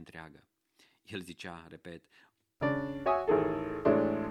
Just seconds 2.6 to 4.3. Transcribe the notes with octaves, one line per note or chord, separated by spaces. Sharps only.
C#3 D4 D5
F#4 C#5 E5 G#5 D#6
A1 D#3 G#4 A4
A1 A2 G#3 A3 D4